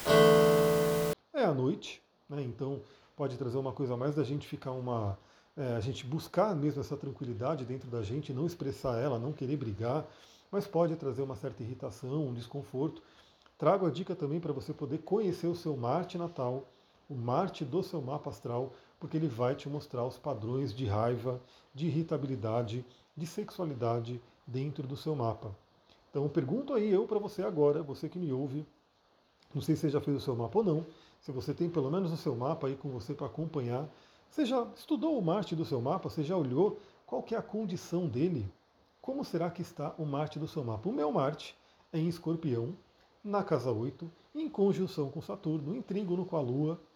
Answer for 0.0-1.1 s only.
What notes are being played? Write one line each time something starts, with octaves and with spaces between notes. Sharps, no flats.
E2 D3 A3